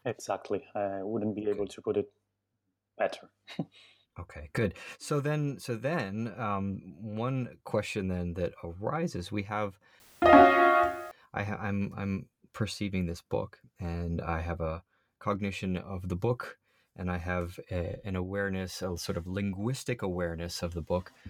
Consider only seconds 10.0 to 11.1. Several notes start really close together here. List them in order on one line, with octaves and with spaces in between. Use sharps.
F4 D#5 F5 C#4 F#4